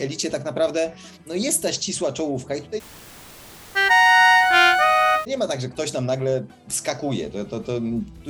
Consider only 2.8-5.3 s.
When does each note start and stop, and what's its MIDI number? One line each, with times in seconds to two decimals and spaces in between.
3.76 3.86 67
3.90 5.15 78
3.90 4.43 82
3.90 5.15 90
4.52 4.71 65
4.79 5.20 75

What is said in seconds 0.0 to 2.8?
elicie tak naprawdę no jest ta ścisła czołówka i tutaj